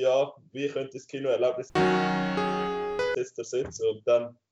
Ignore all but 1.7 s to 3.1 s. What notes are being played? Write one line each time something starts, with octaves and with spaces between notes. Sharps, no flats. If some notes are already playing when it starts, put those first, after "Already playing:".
D#3 F#3 C#4 F#4
G#4
B4